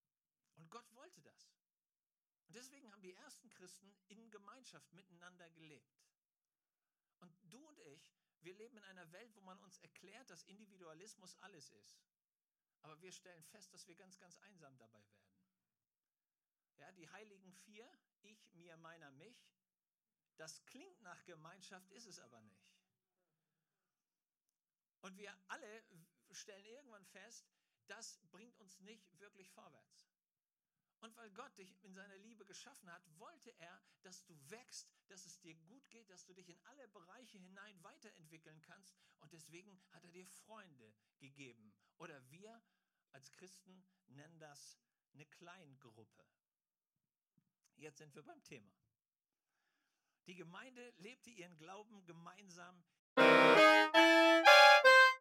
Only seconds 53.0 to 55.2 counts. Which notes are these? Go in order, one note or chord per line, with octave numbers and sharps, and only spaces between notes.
D#3 E3 G3 C4 A#4
D#4 G#4
E4 A5
C#5 D5 F5 G5 G#5
C5